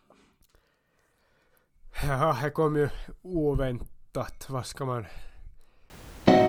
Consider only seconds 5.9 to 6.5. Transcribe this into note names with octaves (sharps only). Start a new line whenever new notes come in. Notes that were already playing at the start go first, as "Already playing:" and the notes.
A2 F#3 C4 D#4 D#5 F#5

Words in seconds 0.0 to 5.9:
Ja, det kom ju oväntat. Vad ska man